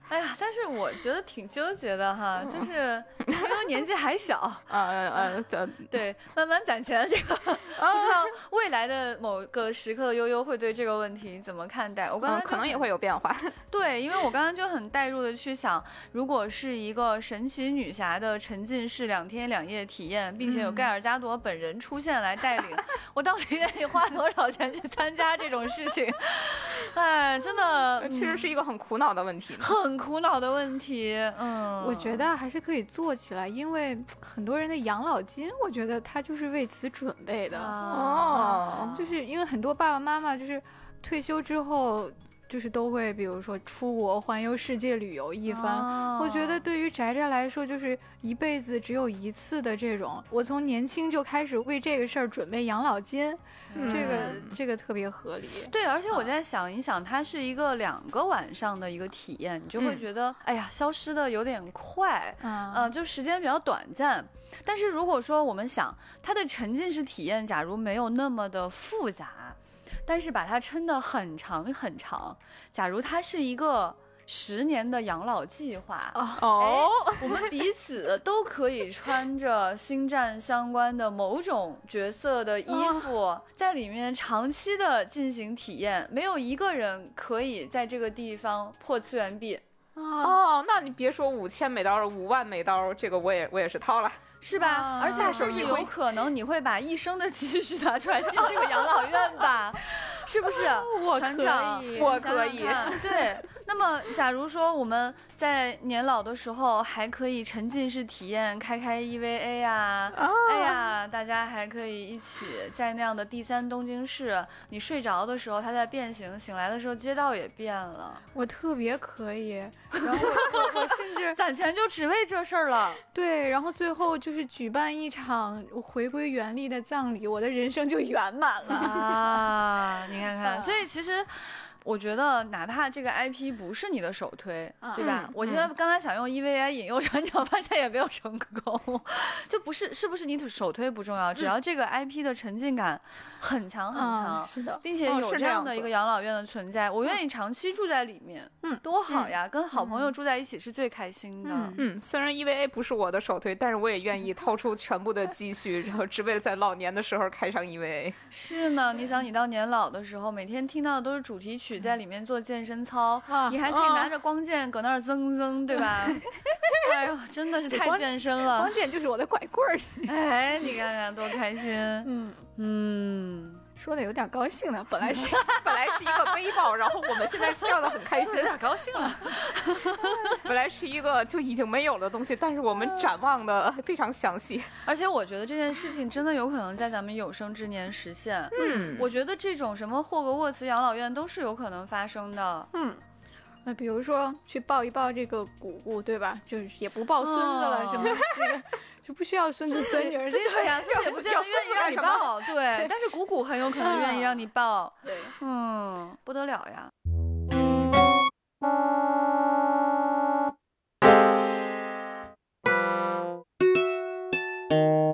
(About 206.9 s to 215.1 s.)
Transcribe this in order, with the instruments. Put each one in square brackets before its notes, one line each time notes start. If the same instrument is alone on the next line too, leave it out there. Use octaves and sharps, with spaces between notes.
[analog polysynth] E2
[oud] E3 [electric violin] C4
[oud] C#4 E4 F#4 [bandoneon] C#6
[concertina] C#4 D4
[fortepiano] G#3 C4 G4 A4 D#5 F5
[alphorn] F3 [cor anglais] G3 [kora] B4
[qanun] F#4
E5
A5
D#3